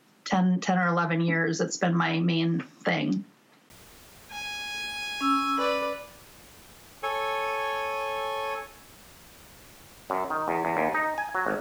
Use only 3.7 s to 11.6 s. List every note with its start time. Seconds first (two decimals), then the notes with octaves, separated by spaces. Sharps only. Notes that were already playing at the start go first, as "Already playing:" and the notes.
4.31 G#5
5.21 C#4 E6
5.58 B4 D5
7.03 A4 C#5 G#5
10.10 F#2
10.30 D#3
10.48 E2
10.65 E2
10.77 D#2
10.95 D#4
11.18 G#5
11.35 F#3
11.46 G#1